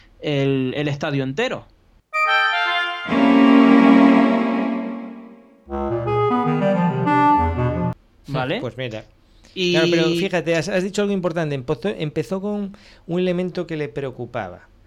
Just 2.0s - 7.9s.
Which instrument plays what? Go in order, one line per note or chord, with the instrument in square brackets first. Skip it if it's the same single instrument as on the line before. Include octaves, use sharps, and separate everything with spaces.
[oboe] D#5 [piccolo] D7
[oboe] A4 [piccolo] G5
[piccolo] F5
[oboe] F4
[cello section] G3 A3 A#3 C4 C#4 E4
[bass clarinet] C#2
A#2
G#4
B3
D#3
G3
F3
C3
D4
E2
B2
F3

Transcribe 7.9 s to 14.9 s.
¿Vale? Pues mira. Y... pero fíjate, has, dicho algo importante. Empezó, empezó con un elemento que le preocupaba